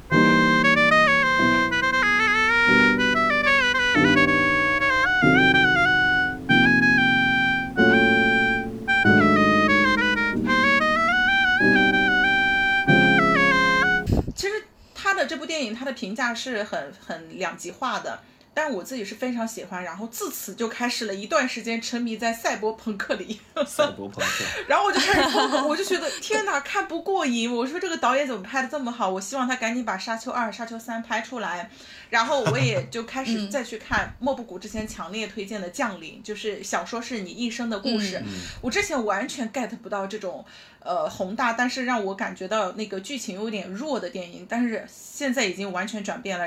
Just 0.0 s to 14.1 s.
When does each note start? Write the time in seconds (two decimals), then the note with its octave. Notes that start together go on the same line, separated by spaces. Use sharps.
0.11 E3 G3 A#3 D#4 C5
0.64 C#5
0.76 D5
0.91 D#5
1.07 C#5
1.23 C5
1.39 B2 F#3 B3 E4
1.71 B4
1.82 C5
1.92 C5
2.03 G#4
2.19 A4
2.27 G#4
2.35 A4
2.50 A#4
2.67 B2 G3 B3 D4
2.99 B4
3.15 E5
3.30 D5
3.43 D5
3.46 C#5
3.62 B4
3.74 C5
3.79 B4
3.95 G2 D#3 G3 B3 A4
4.04 B4
4.16 C#5
4.27 C#5
4.80 C#5
4.90 C5
5.05 F#5
5.21 F2 C3 D#3 F#3 F5
5.38 G5
5.54 G5
5.64 F#5
5.76 F5
5.85 F#5
6.49 C3 F3 A#3 D#4 G5
6.66 G#5
6.81 G#5
6.98 G5
7.77 A#2 F#3 A3 C#4 F4 F#5
7.93 G5
8.88 G5
9.04 G#2 D#3 F#3 A3 D4 F#5
9.20 E5
9.37 D#5
9.68 C#5
9.85 C5
9.97 A#4
10.01 B4
10.16 A#4
10.32 B2 G3 A#3 D#4
10.48 C5
10.64 C#5
10.80 D#5
10.97 E5
11.08 F5
11.13 F#5
11.28 G5
11.44 F#5
11.60 B2 G3 C4 D#4 G#5
11.76 G5
11.92 G5
12.08 F#5
12.24 G5
12.87 C#3 F3 G#3 C4 G5
13.19 E5
13.36 C#5
13.52 C5
13.83 F#5